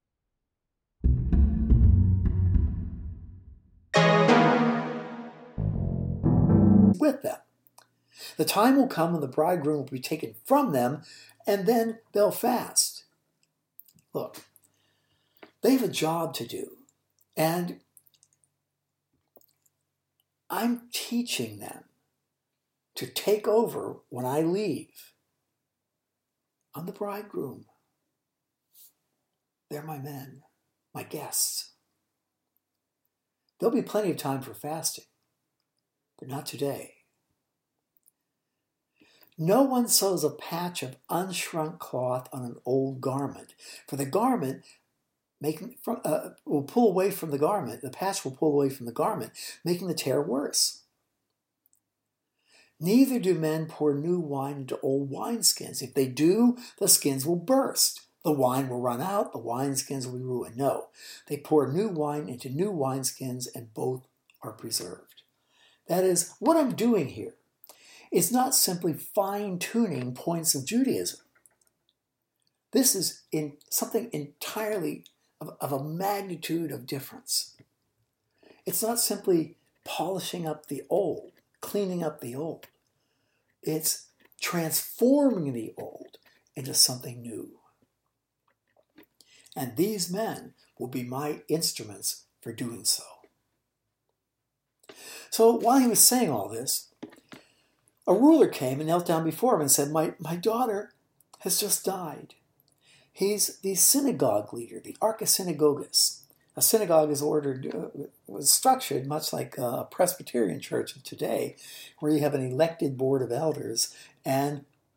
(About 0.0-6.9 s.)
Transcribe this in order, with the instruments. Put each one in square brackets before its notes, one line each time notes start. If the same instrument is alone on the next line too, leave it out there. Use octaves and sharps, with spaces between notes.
[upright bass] B1
D#4
D2
A#1
F#2
F#2
E2
[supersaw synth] E3 G#3 G#4 C#5 D#5 A#6
D#3 A#3 B3
[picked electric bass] G#1
F1
G1 G#2 B2 E3
C2 G2 G3 A3